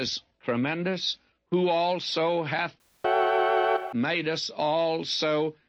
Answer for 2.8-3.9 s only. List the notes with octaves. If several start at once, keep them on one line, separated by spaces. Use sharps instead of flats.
F#4 A4 C#5 E5 F#5 G5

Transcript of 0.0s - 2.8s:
is tremendous. Who also hath